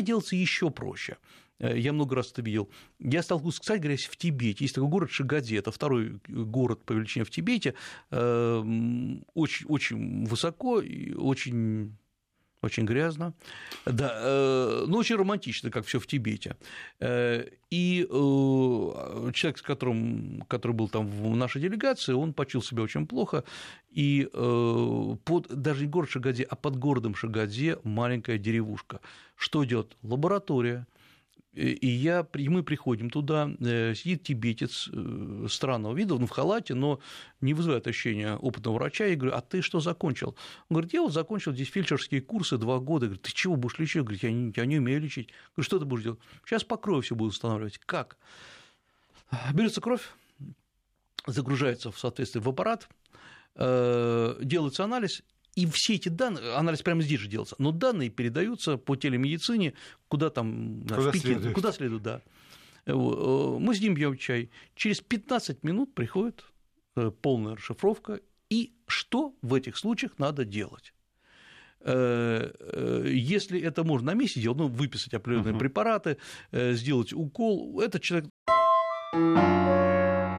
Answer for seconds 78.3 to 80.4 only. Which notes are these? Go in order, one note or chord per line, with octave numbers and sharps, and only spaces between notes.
E5 C6
D6
E3
F#2 D4 F4
C#5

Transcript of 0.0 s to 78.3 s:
делается еще проще. Э, я много раз это видел. Я столкнулся, кстати говоря, в Тибете. Есть такой город Шигади, это второй город по величине в Тибете. Эм, очень, очень высоко и очень очень грязно, да, э, ну, очень романтично, как все в Тибете. Э, и человек, с которым, который был там в нашей делегации, он почил себя очень плохо, и под, даже не город Шагаде, а под городом Шагаде маленькая деревушка. Что идет? Лаборатория, и я, и мы приходим туда, э, сидит тибетец э, странного вида, он в халате, но не вызывает ощущения опытного врача. Я говорю, а ты что закончил? Он говорит, я вот закончил здесь фельдшерские курсы два года. Говорит, ты чего будешь лечить? Говорит, я не, я не умею лечить. Говорю, что ты будешь делать? Сейчас по все буду устанавливать. Как? Берется кровь, загружается в соответствии в аппарат, э, делается анализ, и все эти данные, анализ прямо здесь же делается, но данные передаются по телемедицине, куда там, куда в Пекин, следует. куда следует, да. Э, мы сидим, пьем чай. Через 15 минут приходит э, полная расшифровка, и что в этих случаях надо делать. Э, э, если это можно на месте делать, ну, выписать определенные uh-huh. препараты, э, сделать укол, это человек,